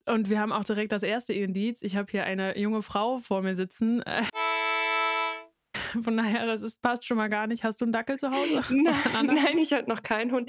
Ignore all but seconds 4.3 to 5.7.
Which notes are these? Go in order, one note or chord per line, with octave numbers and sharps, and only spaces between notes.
E4 A4